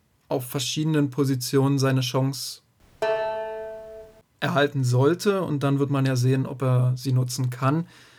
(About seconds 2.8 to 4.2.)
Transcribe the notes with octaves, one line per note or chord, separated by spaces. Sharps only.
A3